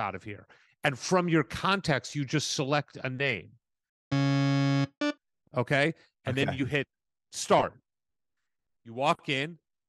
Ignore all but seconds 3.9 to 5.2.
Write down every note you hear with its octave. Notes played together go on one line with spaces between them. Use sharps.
C#3
D4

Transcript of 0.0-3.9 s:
out of here? And from your context you just select a name